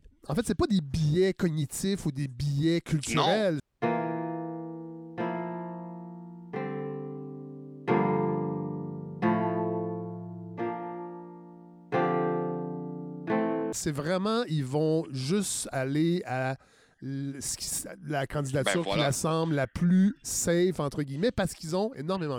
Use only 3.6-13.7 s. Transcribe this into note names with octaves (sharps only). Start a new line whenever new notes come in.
E3 A#3 F4
F3 A#3 E4
D3 G3 C4
G2 D3 F3 A#3
A2 F3 A3 E4
F3 A#3 D4
D3 F3 C4 G4
E3 A3 C4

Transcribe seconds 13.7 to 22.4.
C'est vraiment, ils vont juste aller à la candidature ben, qui la semble la plus safe, entre guillemets, parce qu'ils ont énormément